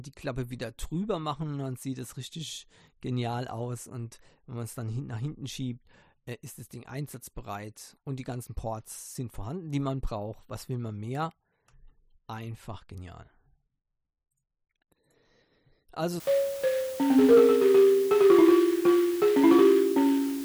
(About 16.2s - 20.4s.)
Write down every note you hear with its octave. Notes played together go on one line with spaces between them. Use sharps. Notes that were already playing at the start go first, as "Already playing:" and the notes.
C#5
C5
C#4
C4
G#4
A#4
G#4
G#4
G4
G4
G#4
G4
F4
E4
F4
F4
G#4
C#4
E4
F4
G4
C#4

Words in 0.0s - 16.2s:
die Klappe wieder drüber machen und dann sieht es richtig genial aus. Und wenn man es dann hin nach hinten schiebt, äh, ist das Ding einsatzbereit und die ganzen Ports sind vorhanden, die man braucht. Was will man mehr? Einfach genial. Also